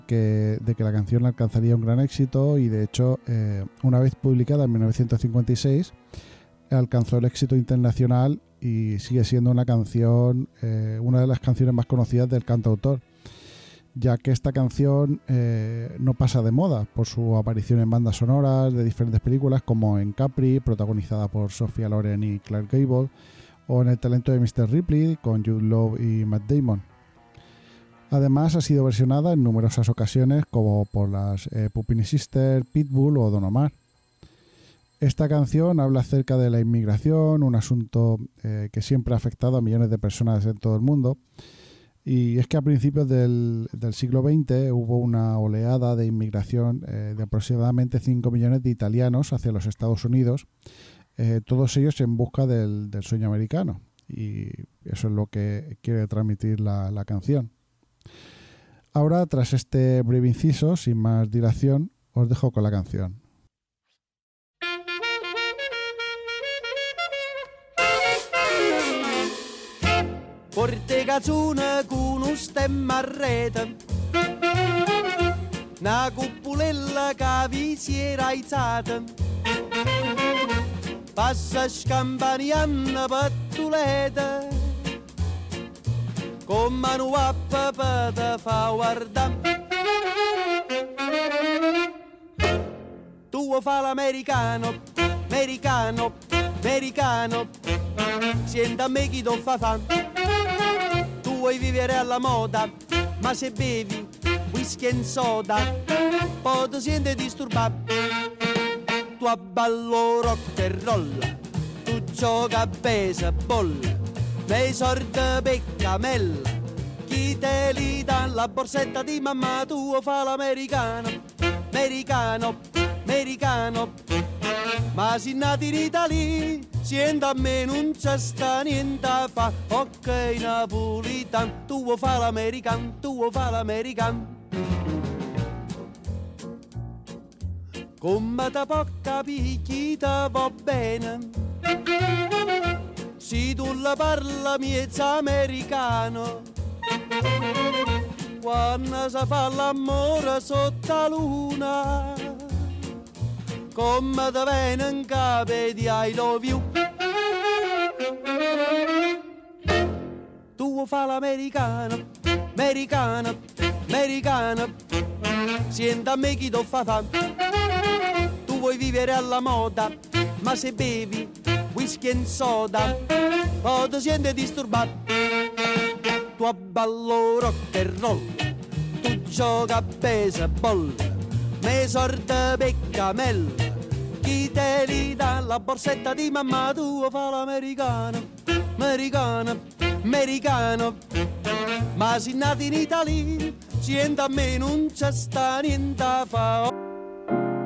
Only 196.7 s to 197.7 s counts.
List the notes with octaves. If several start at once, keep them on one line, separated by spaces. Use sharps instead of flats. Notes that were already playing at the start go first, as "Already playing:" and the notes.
Already playing: G3 D4 F4
C3 F3 G#3 D4 F4